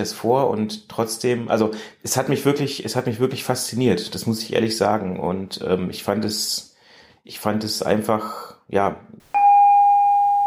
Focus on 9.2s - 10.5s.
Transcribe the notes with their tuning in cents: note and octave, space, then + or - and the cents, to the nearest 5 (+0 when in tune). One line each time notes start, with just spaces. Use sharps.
G#5 -40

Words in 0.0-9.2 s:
das vor und trotzdem, also es hat mich wirklich, es hat mich wirklich fasziniert, das muss ich ehrlich sagen und ähm, ich fand es, ich fand es einfach, ja,